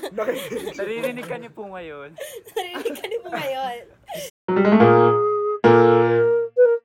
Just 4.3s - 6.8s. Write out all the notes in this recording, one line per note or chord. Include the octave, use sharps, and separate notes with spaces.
F#3
G3
G#3
A3
A#2 A#3 G#4
A#2 A#3 A4
A#4
B4
A#4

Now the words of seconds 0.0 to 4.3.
Nakikinig. Naririnig ka ni po ngayon. Narinig ka niyo po ngayon. Diyos